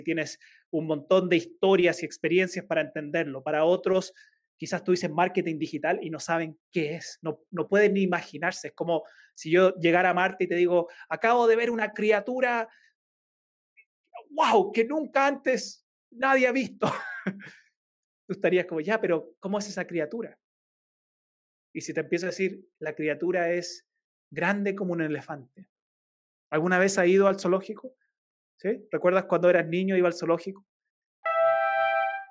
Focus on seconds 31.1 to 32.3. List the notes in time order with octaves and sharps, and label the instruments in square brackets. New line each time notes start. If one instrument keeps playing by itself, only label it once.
[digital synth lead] E5 [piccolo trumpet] G5